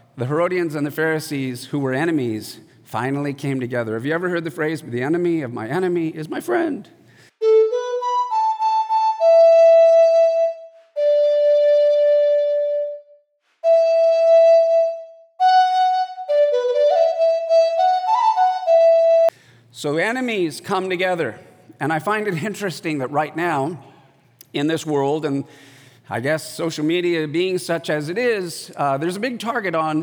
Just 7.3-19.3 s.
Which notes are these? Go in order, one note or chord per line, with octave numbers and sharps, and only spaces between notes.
A4
B4
B5
A5
A5
A5
E5
D5
E5
F#5
D5
B4
B4
D5
F#5
E5
E5
E5
F#5
A5
B5
A5
F#5
E5